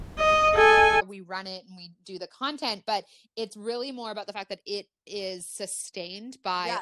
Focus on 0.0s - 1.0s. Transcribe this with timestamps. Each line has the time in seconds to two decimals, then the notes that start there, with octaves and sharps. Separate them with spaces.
0.19 D#5
0.54 A4 G#5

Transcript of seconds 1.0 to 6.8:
we run it and we do the content but it's really more about the fact that it is sustained by yeah,